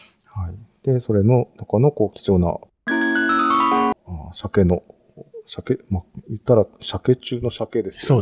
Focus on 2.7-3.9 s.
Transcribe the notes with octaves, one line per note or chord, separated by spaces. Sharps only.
A#3 C#4 E4 G#6
G#6
F#6
A#3 C#4 E4 E6
D#6
C#6
B5
A#3 C#4 G#4 F#5